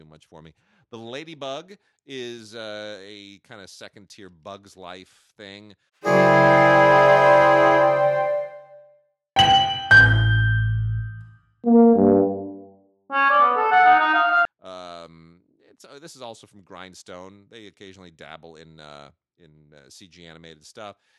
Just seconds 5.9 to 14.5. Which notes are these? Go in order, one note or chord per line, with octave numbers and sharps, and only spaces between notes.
C#3 F#3 A#3 E4 G#4 C5 D5 G5
G5 F#7
A1 G6
A#3
G2
C#4
D5
B3
A4
F#5
D#4
D#4
F5
F5